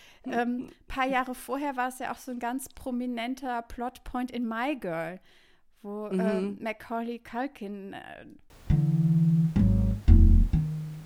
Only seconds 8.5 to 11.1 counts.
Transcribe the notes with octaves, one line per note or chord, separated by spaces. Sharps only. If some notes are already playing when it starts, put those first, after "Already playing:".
D3 E3
G#1 F#3
D1 E2
D#3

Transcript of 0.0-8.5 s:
ähm, paar Jahre vorher war es ja auch so ein ganz prominenter Plotpoint in My Girl, wo ähm, Macaulay Culkin äh,